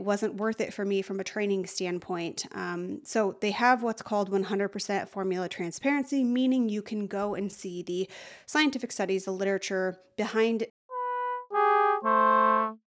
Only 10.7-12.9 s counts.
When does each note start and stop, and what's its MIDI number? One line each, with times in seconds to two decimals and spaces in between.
10.92 11.40 71
11.53 11.97 67
11.53 11.95 68
12.04 12.70 57
12.04 12.63 72